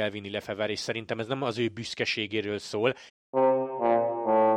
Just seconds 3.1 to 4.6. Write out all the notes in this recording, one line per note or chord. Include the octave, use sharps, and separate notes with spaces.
C3
A#2
A2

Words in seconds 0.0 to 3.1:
elvinni Lefever, és szerintem ez nem az ő büszkeségéről szól,